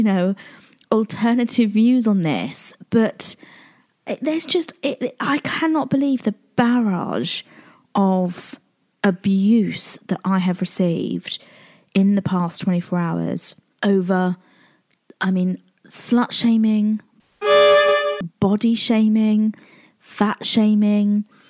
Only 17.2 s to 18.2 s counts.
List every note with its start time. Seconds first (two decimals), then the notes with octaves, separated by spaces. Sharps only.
17.43 G#4 D5